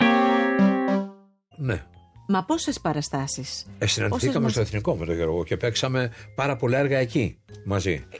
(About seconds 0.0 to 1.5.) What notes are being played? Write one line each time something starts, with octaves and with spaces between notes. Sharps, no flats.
A#3 C4 G4 C#5
G3
G3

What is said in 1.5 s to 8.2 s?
Ναι. Μα πόσες παραστάσεις; Ε, συναντηθήκαμε στο Εθνικό με τον Γιώργο και παίξαμε πάρα πολλά έργα εκεί μαζί.